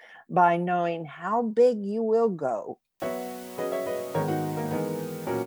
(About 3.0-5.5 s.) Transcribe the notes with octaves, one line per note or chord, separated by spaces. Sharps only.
F#3 B3 F#4 C#5 E5
F#3 C#4 G#4 B4 D#5
C#5 E5
B4 D#5
G#2 D#3 G#3 B3 A#4 C#5
D#4 F#4
A#3
E3 G#3 B3 D#4 A#4
A#2 F#3 C#4 F#4 A#4